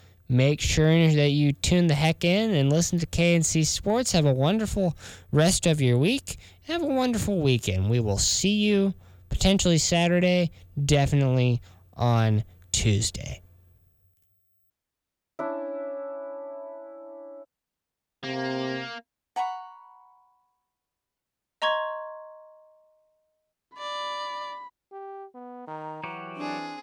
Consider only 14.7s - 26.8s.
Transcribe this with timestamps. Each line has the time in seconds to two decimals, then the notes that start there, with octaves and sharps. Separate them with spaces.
15.39 C#4 D4 E4
18.24 C3 A#3
19.36 F#5 A#5 B5 C#6
21.62 D#5 A#5 C6 C#6 G#6
23.78 D5 B5
24.92 G4
25.35 B3
25.68 D#3 A#5
26.03 E3 F#3 F#4 G4
26.36 C4 D4 G#4